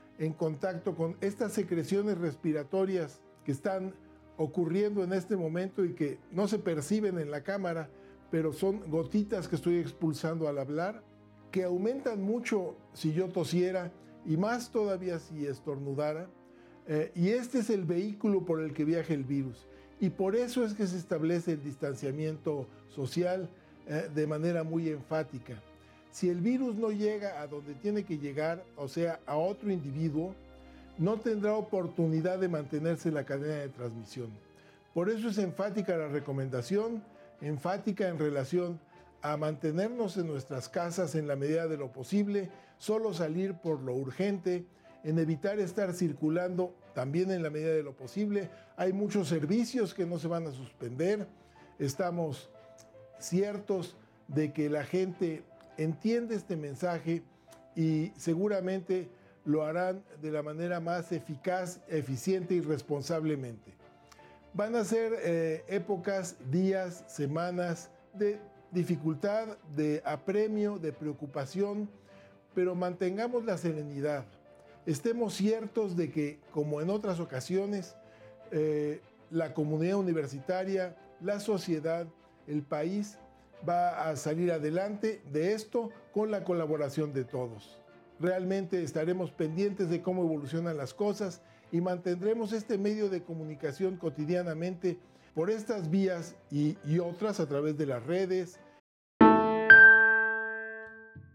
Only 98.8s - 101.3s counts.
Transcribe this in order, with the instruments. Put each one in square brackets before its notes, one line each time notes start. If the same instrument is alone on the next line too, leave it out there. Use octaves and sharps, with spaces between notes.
[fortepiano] A3
[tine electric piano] G6